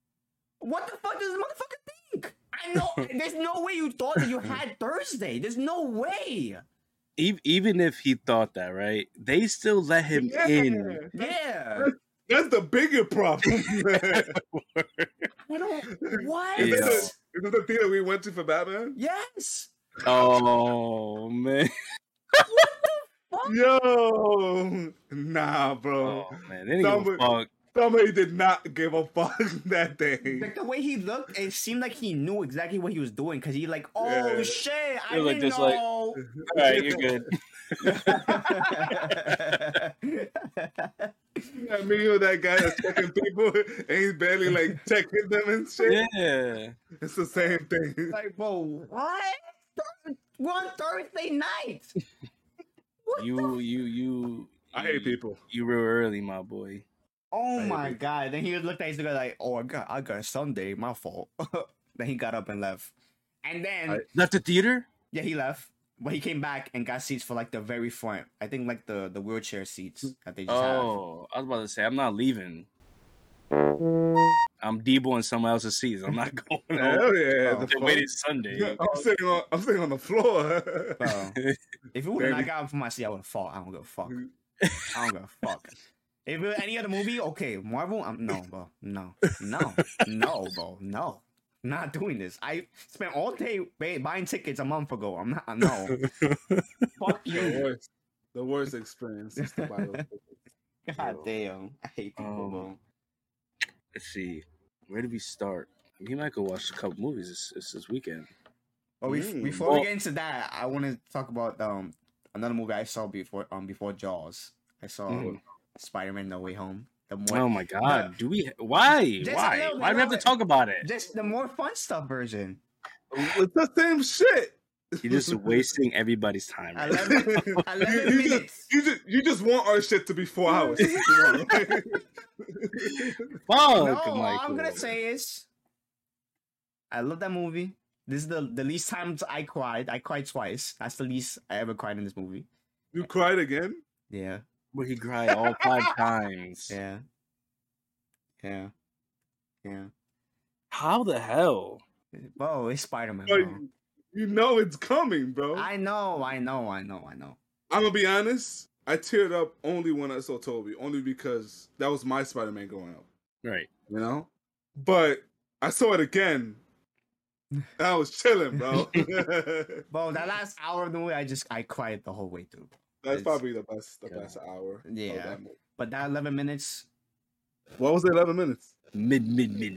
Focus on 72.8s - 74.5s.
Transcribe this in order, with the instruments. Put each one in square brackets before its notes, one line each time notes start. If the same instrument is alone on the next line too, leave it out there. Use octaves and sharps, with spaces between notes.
[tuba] D2
E3
[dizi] A#5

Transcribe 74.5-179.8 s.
I'm Debo in someone else's seats. I'm not going home. Hell yeah. Oh. the They fuck? waited Sunday. I'm sitting on I'm sitting on the floor. Bro, if it would have not Baby. gotten for my seat, I would have fought. I don't give a fuck. I don't give a fuck. If it was any other movie, okay, Marvel, I'm no, bro, no, no, no, bro, no, not doing this. I spent all day buying tickets a month ago. I'm not, no, fuck the you. worst. The worst experience is to buy those tickets. God damn, I hate people, Um, bro. Let's see. Where do we start? We might go watch a couple movies this, this, this weekend. But we, Mm. before Well- we get into that, I want to talk about um another movie I saw before um before Jaws. I saw Mhm. Spider Man No Way Home. The more Oh my god. Do we why? Just why? little bit, Why do we have to talk about it? just the more fun stuff version. It's the same shit. You're just wasting everybody's time. I Right? love you, 11 you minutes. just, you just you just want our shit to be four hours. Fuck, no, all I'm gonna say is, I love that movie. This is the the least times I cried. I cried twice. That's the least I ever cried in this movie. you cried again? Yeah, But he cried all five times. yeah, yeah, yeah. How the hell? Bro, it's Spider Man. Bro, you, you know it's coming, bro. I, know, I know, I know, I know, I'm gonna be honest. I teared up only when I saw Tobey, only because that was my Spider Man growing up. Right. You know, but I saw it again. and I was chilling, bro. Bro, that last hour of the movie, I just I cried the whole way through. That's It's- probably the best, the Yeah. best hour. of Yeah. that movie. But that 11 minutes, What was it? Eleven minutes. Mid mid mid.